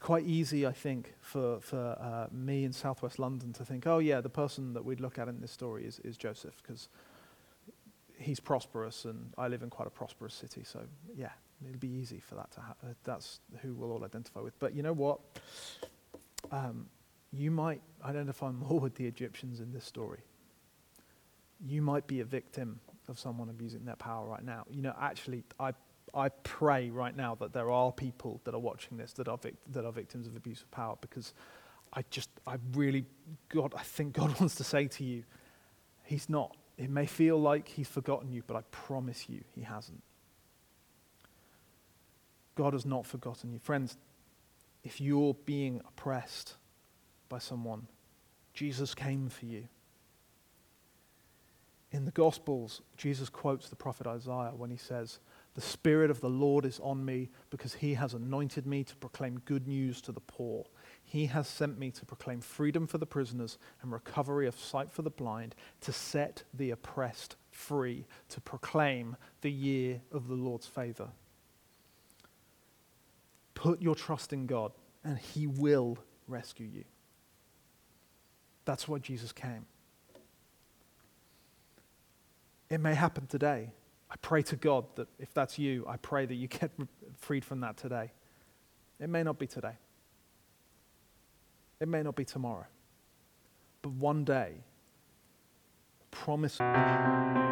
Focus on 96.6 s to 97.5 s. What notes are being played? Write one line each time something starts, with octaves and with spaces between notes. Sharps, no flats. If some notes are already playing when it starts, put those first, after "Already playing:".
Already playing: B2
C3
C4
C4